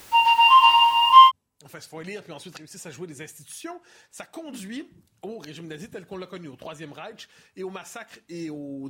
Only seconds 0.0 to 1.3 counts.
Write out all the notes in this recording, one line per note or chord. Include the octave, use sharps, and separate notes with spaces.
A#5
A#5
A#5
C6
A#5
C6